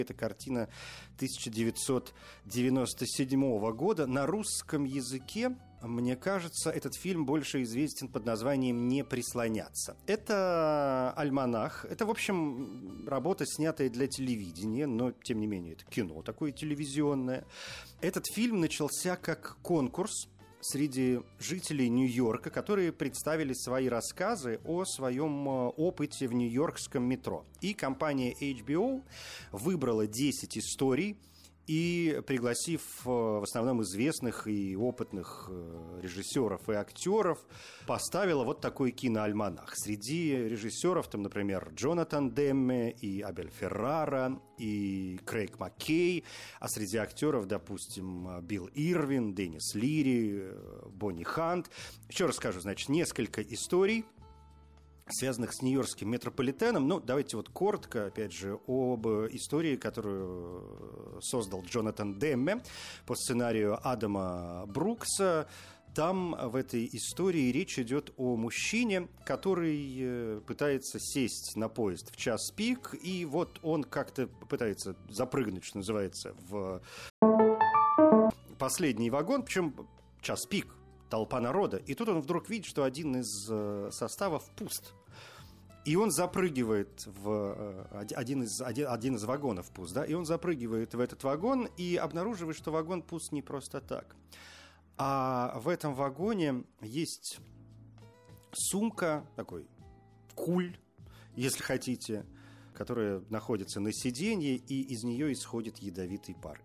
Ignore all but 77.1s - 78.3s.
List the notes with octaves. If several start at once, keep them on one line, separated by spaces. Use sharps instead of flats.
A3
A4
A5
D6
D#4
A3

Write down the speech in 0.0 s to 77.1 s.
Это картина 1997 года. На русском языке мне кажется, этот фильм больше известен под названием «Не прислоняться». Это альманах. Это, в общем, работа, снятая для телевидения, но, тем не менее, это кино такое телевизионное. Этот фильм начался как конкурс среди жителей Нью-Йорка, которые представили свои рассказы о своем э, опыте в нью-йоркском метро. И компания HBO выбрала 10 историй, и пригласив э, в основном известных и опытных э, режиссеров и актеров, поставила вот такой киноальманах. Среди режиссеров там, например, Джонатан Демме и Абель Феррара, и Крейг Маккей, а среди актеров, допустим, Билл Ирвин, Деннис Лири, э, Бонни Хант. Еще раз скажу, значит, несколько историй– связанных с Нью-Йоркским метрополитеном. Ну, давайте вот коротко, опять же, об истории, которую создал Джонатан Демме по сценарию Адама Брукса. Там в этой истории речь идет о мужчине, который э, пытается сесть на поезд в час пик, и вот он как-то пытается запрыгнуть, что называется, в